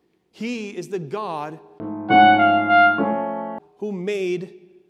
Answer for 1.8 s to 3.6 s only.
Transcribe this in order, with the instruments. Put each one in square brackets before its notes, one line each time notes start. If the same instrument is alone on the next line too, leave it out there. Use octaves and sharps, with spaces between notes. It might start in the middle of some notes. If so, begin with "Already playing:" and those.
Already playing: [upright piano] G#2 F3 A3
[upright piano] G#2 F3 A3 C#4 [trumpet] F#5
[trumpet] F5
F5
[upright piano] F3 A3 C#4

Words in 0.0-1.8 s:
He is the God